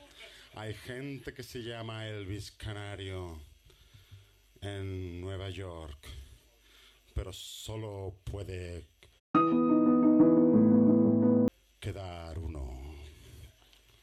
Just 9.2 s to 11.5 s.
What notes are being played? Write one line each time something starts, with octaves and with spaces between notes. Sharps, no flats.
E3 D#6
B3
D#4
B3
D#4
E3
B3
A2
B3
E3
A2
B3